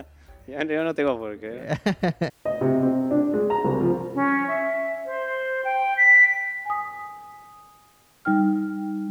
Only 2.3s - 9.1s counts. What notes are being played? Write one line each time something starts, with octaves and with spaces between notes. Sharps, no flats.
D#5
C3
C4
D4
G#3
A#5
C2
F3
C#4
E5
C5
G5
B6
G#5 D#6
G3 D#4 G5 F6